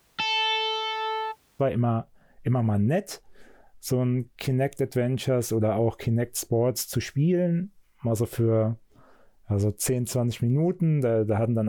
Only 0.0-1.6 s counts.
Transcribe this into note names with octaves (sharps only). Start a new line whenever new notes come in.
A4